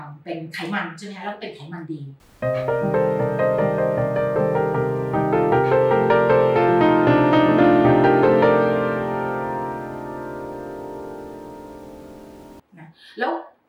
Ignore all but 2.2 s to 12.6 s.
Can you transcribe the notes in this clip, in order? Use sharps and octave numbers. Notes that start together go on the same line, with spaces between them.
C3 C5 D#5
A#4 D5
D#3 G3
A4 C5
C3 A#4 D5
C5 D#5
D#3 G3 A#4 D5
C5 D#5
C3 A#4 D5
A#4 D5
D#3 G3 A4 C5
G4 A#4
C3 G4 A#4
D#3 G3 D#4 G4
F4 A4
C3 G4 A#4
A4 C5
F3 A3 G4 A#4
A#4 D5
C3 A4 C5
F4 A4
F3 A3
D#4
C3 D4
D#4
F3 A3
D4 F4
C3 D#4 G4
G4 A#4
F3 A3 A4 C5
A#4 D5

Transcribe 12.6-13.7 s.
นะแล้ว